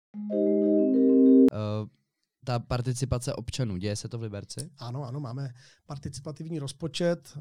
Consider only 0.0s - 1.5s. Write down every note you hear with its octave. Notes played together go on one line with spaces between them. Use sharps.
G#3
D#4 G4 C5 D#5
G#3
D#4 G4 C5 D#5
C4
G4 A#4
C4
G4 A#4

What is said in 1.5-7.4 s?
Uh, ta participace občanů. Děje se to v Liberci? Ano, ano, máme participativní rozpočet.